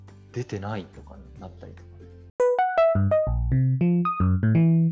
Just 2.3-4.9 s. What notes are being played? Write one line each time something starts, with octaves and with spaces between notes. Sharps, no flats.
B4
F#5
E5
G2
D#5
A#1
C3
F3
D#6
F#2
A2
E3